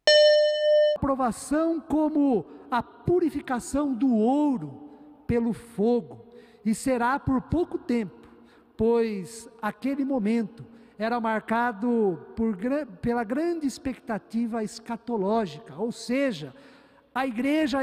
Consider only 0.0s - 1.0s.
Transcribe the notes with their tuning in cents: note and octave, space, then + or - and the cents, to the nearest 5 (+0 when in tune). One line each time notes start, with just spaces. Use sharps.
D5 +40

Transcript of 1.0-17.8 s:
provação como a purificação do ouro pelo fogo, e será por pouco tempo, pois aquele momento era marcado por, pela grande expectativa escatológica, ou seja, a igreja